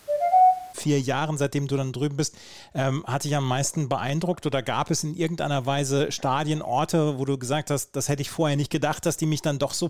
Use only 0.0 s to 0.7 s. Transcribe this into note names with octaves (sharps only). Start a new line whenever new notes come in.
D5
F5
F#5